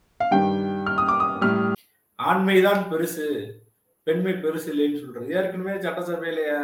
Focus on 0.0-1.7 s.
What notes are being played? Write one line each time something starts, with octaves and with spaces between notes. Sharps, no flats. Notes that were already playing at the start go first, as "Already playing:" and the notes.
F5
G2 D#3 G3 G5
F6
D#6
D6
D#6
A2 G3 F6